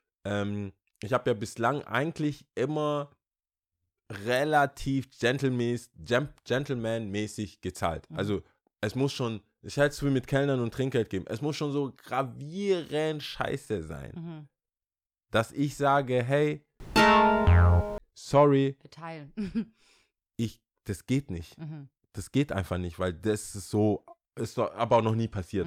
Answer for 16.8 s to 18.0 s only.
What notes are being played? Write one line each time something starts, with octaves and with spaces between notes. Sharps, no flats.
G#3 A3 A#4 A5
F2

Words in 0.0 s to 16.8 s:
ähm, ich habe ja bislang eigentlich immer relativ gentleman-mäßig gezahlt. Mhm. Also es muss schon, ich halte es wie mit Kellnern und Trinkgeld geben, es muss schon so gravierend scheiße sein, Mhm. dass ich sage, hey,